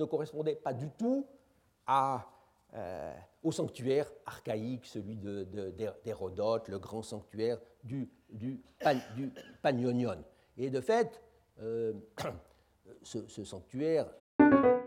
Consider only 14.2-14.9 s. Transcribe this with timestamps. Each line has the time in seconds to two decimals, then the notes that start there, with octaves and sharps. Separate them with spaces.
14.39 D4
14.52 C#4
14.63 B3